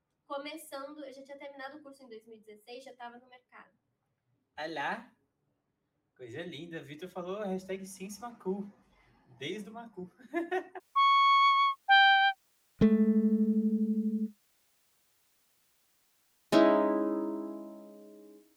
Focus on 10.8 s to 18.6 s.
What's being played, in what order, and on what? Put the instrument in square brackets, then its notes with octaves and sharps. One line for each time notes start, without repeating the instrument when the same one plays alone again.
[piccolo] C#6
G5
[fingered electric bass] G#3 A3
[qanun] G#3 C#4 D#4 E4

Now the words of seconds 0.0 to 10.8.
começando, eu já tinha terminado o curso em 2016, já estava no mercado. Olha Coisa linda. Vitor falou hashtag Ciência Macu. Desde o Macu.